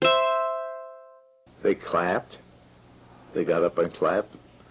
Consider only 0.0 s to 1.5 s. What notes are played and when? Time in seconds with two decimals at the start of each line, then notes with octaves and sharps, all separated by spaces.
0.02 C5 E5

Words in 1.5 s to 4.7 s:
they clapped. They got up and clapped,